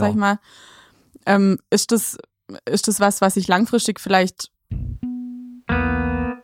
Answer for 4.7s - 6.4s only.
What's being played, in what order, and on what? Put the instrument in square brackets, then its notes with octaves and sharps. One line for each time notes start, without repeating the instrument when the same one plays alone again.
[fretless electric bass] F#1 B1
B3
[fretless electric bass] B1 E2 E3 [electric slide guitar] A#3 B3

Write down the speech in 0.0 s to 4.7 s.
sag ich mal. Ähm, ist, das, ist das was, was sich langfristig vielleicht